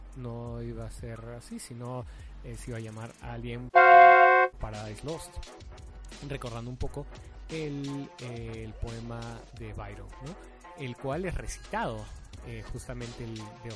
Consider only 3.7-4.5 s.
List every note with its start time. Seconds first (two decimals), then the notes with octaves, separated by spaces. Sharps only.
3.75 F#4 C5 F5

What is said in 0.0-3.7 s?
no iba a ser así, sino eh, se iba a llamar Alien